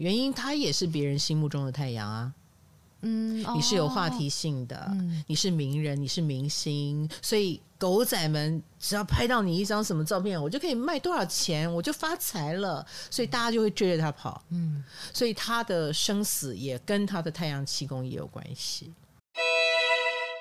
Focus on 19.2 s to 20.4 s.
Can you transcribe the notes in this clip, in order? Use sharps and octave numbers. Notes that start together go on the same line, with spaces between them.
B4 E5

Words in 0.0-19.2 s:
原因他也是别人心目中的太阳啊。嗯，你是有话题性的，嗯、你是名人，你是明星，所以狗仔们只要拍到你一张什么照片，我就可以卖多少钱，我就发财了，所以大家就会追着他跑。嗯，所以他的生死也跟他的太阳气功也有关系。